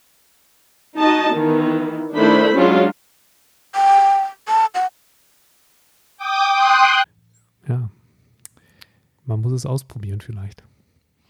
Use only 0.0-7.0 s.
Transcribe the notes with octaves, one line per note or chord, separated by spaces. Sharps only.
D#4 F#4 D#5 A5
D#3 E3 B3
D#3 A3 D4 E4 C5 B5
F#3 G#3 C#4 D4 F4
G5
A5
F#5
G5 D6 D#6
G5 C6 D#6 F#6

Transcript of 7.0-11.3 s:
Ja. Man muss es ausprobieren vielleicht.